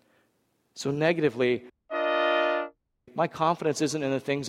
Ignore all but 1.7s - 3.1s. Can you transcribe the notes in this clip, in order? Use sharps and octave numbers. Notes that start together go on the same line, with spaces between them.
D4 F4 A#4 D#5